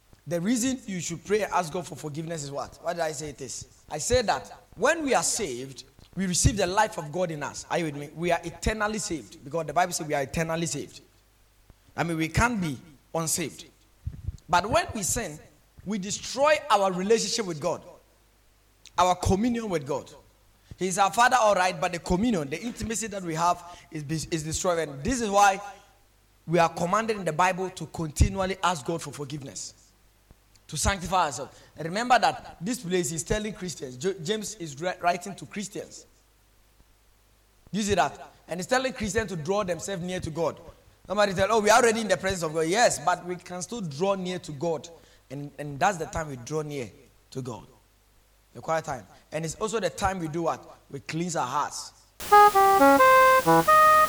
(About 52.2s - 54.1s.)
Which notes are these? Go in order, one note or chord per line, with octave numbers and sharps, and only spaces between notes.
G#4
G4
C#4
C5
E3
D#5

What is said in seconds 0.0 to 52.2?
the reason you should pray and ask God for forgiveness is what? Why did I say it is? I say that when we are saved, we receive the life of God in us. Are you with me? We are eternally saved because the Bible says we are eternally saved. I mean, we can't be unsaved. But when we sin, we destroy our relationship with God, our communion with God. He's our Father, all right, but the communion, the intimacy that we have is, is destroyed. And this is why we are commanded in the Bible to continually ask God for forgiveness, to sanctify ourselves. And remember that this place is telling Christians, James is writing to Christians. You see that? And he's telling Christians to draw themselves near to God. Somebody tell, oh, we are already in the presence of God. Yes, but we can still draw near to God. And, and that's the time we draw near to God. The quiet time. And it's also the time we do what? We cleanse our hearts.